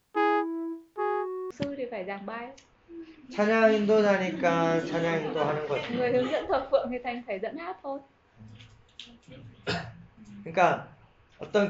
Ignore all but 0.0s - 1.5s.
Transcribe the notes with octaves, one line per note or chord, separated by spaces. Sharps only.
E4 G#4
F#4 G#4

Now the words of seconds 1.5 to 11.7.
sư thì phải giảng bài 찬양 인도자니까 찬양 인도하는 거지. người hướng dẫn thờ phượng thì thành phải dẫn hát thôi 그러니까 어떤